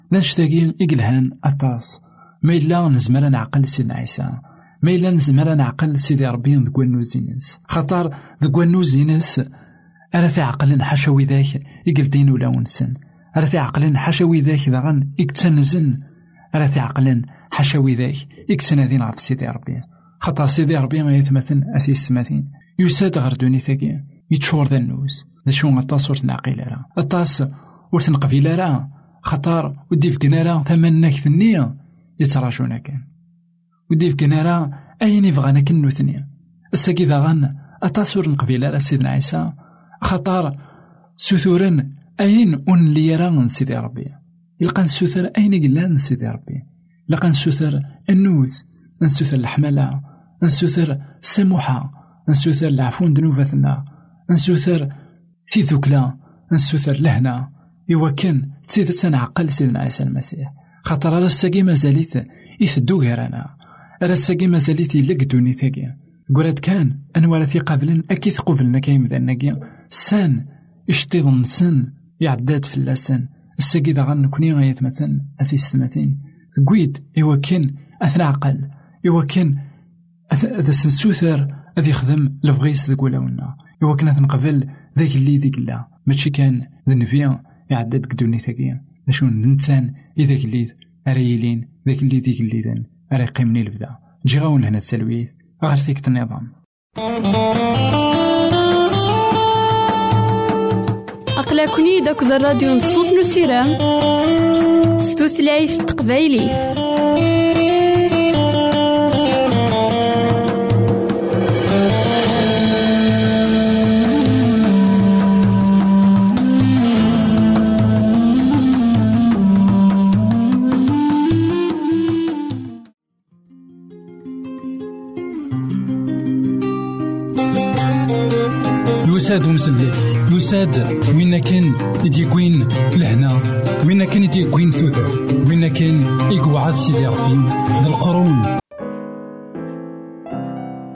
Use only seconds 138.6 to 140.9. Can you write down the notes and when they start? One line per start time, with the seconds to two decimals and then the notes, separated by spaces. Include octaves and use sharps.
138.71 D5
138.78 D#3 G#3 B3 C#5
139.55 E3 A3 C4
140.26 E5
140.30 C3 E3 G3 C4 F5
140.56 F#5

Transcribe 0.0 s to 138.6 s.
لأن شتاقين إقلهان أطاس. ما إلا نزمر نعقل سيدنا عيسى ما إلا نزمر نعقل سيدي ربي ذكو النوزينس خاطر ذكو النوزينس أنا في عقل حشوي ذاك يقل دين ولا ونسن. أنا في عقل حشوي ذاك ذغن يكتنزن أنا في عقل حاشا وذاك ذين غف سيدي ربي. خاطر سيدي ربي ما يتمثل أثي السماثين يساد غير دوني ثاقي يتشور ذا النوز. ذا شو غطاس ور تنعقيل راه غطاس ور تنقبيل راه خاطر ودي فكنا راه ثمنك ثنية. يتراشونا كان. ودي فكنا راه أين يبغانا كنو ثنية الساقي ذا غان أطاس ور نقبيل راه سيدنا عيسى. خاطر سثورا. أين أن لي راه سيدي ربي؟ يلقى نسوثر أين قلان سيدي ربي؟ لقى نسوثر النوز. نسوثر الحملة. نسوثر السموحة. نسوثر العفو ذنوباتنا نسوثر في ذكلا نسوثر لهنا. إوا كان تسيد تنعقل سيدنا عيسى المسيح. خاطر راه الساقي مازاليت يثدو غيرنا راه الساقي مازاليت يلق دوني قرات كان أنوار في قبلا أكيد قبلنا كاين ذا سان اشتيض نسن يعداد في اللسان. الساقي ذا غنكوني غيتمثل أثي ستماتين تقويد إوا كان أثنى عقل. إوا كان ذا سنسوثر أذ يخدم لبغيس ذاك ولاونا إوا كان نقبل ذاك اللي ذيك لا. ماشي كان ذا نبيا يعدد كدوني ثاقيا ذا شو ننسان إذاك اللي أريلين ذاك اللي ذيك اللي ذن. أري قيمني لبدا جي غاون هنا تسلويث غير ثيك النظام. أقلكني داك الراديو نصوص نسيرام ستوثلايف تقبايليه يساد ومسلي يساد وين كان يديكوين لهنا؟ وين كان يديكوين ثوثر وين كان يقعد سيدي ربي؟ القرون